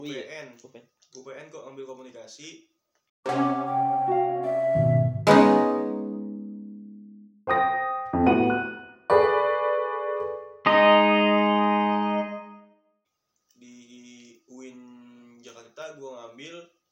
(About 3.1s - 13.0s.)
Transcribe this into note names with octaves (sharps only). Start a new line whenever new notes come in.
C3 C#4 C5 F#5 D6
G5
F#4 F5
D5 E5
G#2 B2 D#3
G#3 B3 C#4 D#4
C5 G5 D#6 A#6
F2
A2 B3 F#4 G4 F#5 D#7
F#6
G#4 A4 B4 D5 C#6
G#3 D#4 D#5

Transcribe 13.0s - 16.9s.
di UIN Jakarta gue ngambil